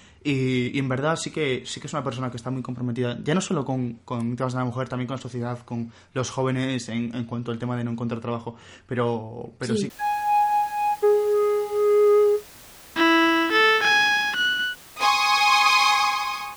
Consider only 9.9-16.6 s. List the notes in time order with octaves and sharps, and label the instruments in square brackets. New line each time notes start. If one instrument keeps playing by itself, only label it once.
[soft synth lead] G#5
G#4
[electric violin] E4
A4
G#5
F#6
[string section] G#5 C6 C#6 D#6